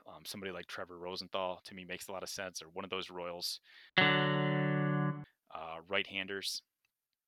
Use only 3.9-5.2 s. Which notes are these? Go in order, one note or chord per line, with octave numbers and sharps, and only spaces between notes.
D3 F#3